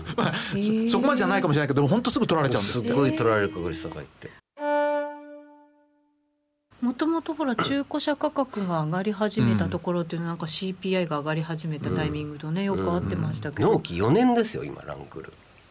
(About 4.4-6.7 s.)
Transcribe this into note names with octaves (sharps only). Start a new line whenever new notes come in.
D4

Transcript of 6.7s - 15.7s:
もともとほら、中古車価格が上がり始めたところっていうのは、なんか CPI が上がり始めたタイミングとね、よく合ってましたけど。納期4年ですよ、今、ランクル。